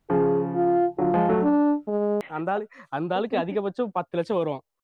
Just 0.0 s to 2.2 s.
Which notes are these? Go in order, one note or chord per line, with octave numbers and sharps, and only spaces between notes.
C#3 F3 G#4
F4
D3 F#3 F4
F3 G#3
F#3 A3
D4
G#3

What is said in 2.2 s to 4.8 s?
அந்த ஆளு அந்த ஆளுக்கு அதிகபட்சம் பத்து லட்சம் வரும்